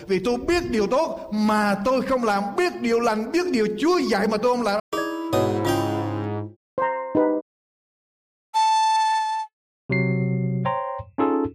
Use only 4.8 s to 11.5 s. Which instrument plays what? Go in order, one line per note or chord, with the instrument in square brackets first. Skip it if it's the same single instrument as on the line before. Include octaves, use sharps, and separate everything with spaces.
[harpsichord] D#4 [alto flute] E4 [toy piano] G#4 D5
[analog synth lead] G#2 [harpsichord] B2 D#6 [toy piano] C#5
[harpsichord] C#3 D#4 G5 [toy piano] F4
[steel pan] C5 A#5
D#4 G4 B4
[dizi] A5
[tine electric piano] C3 F#3 C7
C5 C#5 G5 A#5 C6
C#4 D#4 F4 G#4 A4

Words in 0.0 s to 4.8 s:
Vì tôi biết điều tốt, mà tôi không làm. Biết điều lành, biết điều Chúa dạy mà tôi không làm.